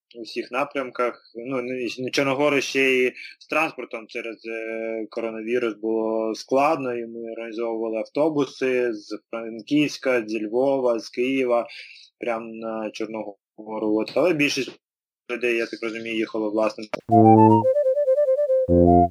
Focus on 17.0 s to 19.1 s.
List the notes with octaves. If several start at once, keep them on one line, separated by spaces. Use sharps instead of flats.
A2 F5
G5
A5
A#5
C5
D5
C5
D5
C5
D5
C5
D5
C5
F2 C5
F5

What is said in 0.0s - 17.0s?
у всіх напрямках. Ну, Чорногори ще і з транспортом через е, коронавірус було складно, і ми організовували автобуси з Франківська, зі Львова, з Києва, прямо на Чорногору. От. Але більшість людей, я так розумію, їхало власне,